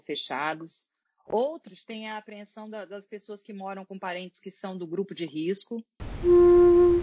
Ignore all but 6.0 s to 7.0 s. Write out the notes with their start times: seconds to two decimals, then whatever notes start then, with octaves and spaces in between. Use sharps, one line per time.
6.23 F4